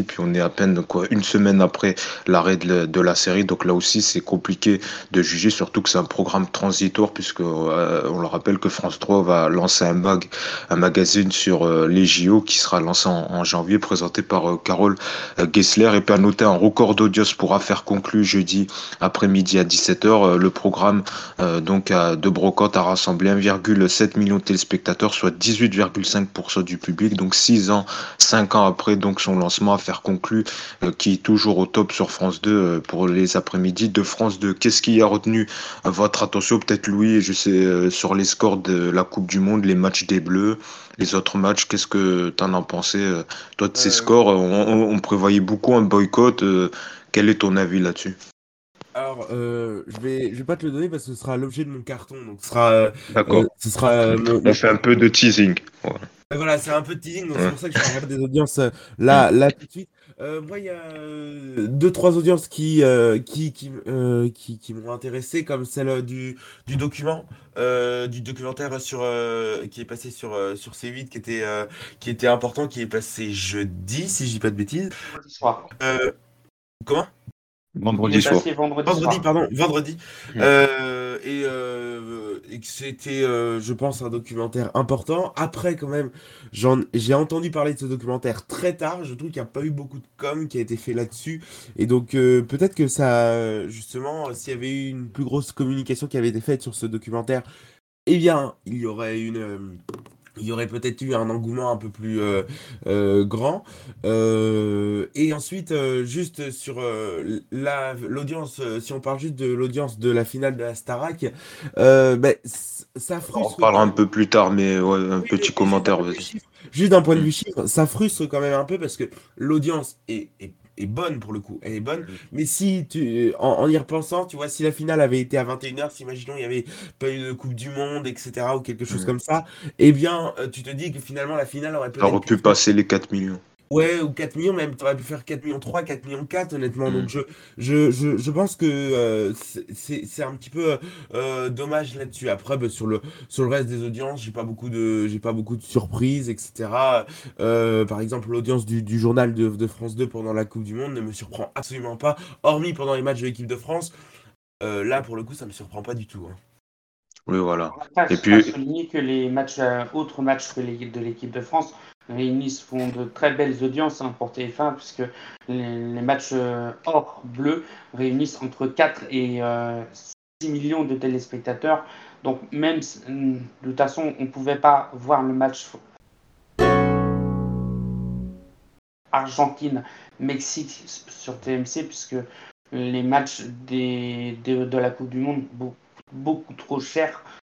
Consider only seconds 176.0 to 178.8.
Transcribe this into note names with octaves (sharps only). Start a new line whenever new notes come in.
B1 C#4 F#4 A4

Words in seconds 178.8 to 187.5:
Argentine-Mexique sur TMC puisque les matchs des, de la Coupe du Monde beaucoup, beaucoup trop chers.